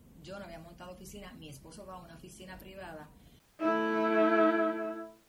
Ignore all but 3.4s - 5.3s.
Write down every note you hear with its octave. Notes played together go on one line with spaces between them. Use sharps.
A3 E4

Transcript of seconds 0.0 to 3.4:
yo no había montado oficina, mi esposo va a una oficina privada,